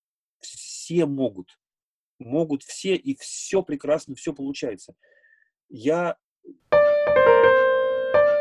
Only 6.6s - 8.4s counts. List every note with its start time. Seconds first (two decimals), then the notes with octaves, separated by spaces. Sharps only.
6.72 D5
7.07 D5
7.16 C5
7.26 A#4
7.43 C5
8.14 D5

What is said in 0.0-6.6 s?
Все могут. Могут все, и все прекрасно, все получается. Я